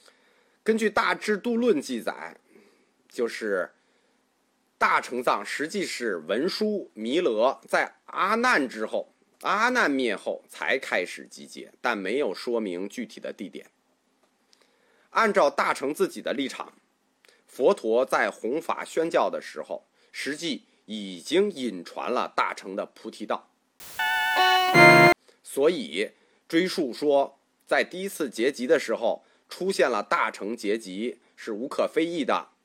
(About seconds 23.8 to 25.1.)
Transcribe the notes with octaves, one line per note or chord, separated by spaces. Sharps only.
F#5 A5
F#4
C#3 E3 A#3 D#4 F4 C7